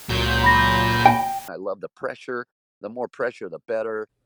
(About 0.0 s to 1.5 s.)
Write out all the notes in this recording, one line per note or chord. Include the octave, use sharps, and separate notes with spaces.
C#2 A#2 F#3 G6
B5 A#6
G5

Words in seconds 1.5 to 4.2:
I love the pressure. The more pressure, the better.